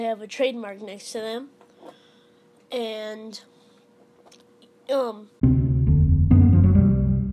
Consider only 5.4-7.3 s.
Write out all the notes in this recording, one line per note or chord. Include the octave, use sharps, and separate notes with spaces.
D2 C3 C4
F1 D#2 D3
F#1 F#2 D3 B3
A#3
F3
F#3
C2 C3 G3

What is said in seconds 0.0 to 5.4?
have a trademark next to them. And um,